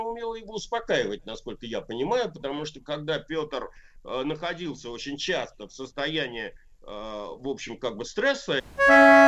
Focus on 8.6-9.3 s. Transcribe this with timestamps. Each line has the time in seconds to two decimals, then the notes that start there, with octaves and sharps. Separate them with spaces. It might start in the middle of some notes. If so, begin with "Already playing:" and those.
8.79 C#5
8.88 C#4 E5